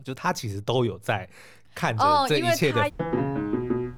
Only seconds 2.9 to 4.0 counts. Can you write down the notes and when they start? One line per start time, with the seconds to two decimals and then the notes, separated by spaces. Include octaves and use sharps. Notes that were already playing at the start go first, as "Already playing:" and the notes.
2.99 E3
3.13 B2
3.17 C#3
3.36 G#2
3.53 B2
3.70 B2